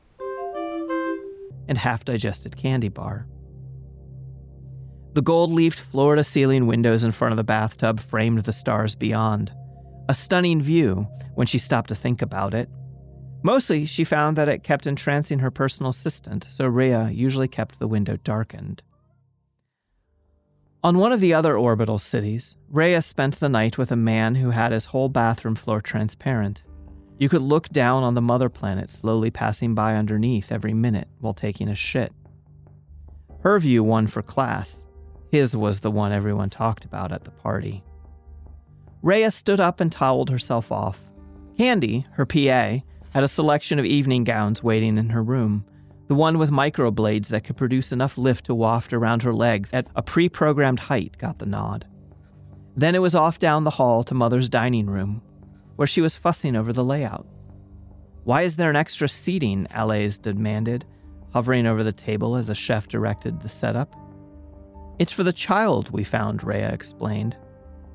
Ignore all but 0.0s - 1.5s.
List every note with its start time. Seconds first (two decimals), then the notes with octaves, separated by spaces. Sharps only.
0.20 G4 C5
0.37 F5
0.55 E4 D5
0.72 E4
0.89 E4 C5
1.06 G4
1.24 G4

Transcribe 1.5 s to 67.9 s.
and half digested candy bar. The gold leafed to ceiling windows in front of the bathtub framed the stars beyond. A stunning view when she stopped to think about it. Mostly, she found that it kept entrancing her personal assistant, so Rhea usually kept the window darkened. On one of the other orbital cities, Rhea spent the night with a man who had his whole bathroom floor transparent. You could look down on the mother planet slowly passing by underneath every minute while taking a shit. Her view won for class. His was the one everyone talked about at the party. Rhea stood up and toweled herself off. Candy, her PA, had a selection of evening gowns waiting in her room. The one with microblades that could produce enough lift to waft around her legs at a pre programmed height got the nod. Then it was off down the hall to Mother's dining room, where she was fussing over the layout. Why is there an extra seating? Allays demanded, hovering over the table as a chef directed the setup. It's for the child, we found, Rhea explained.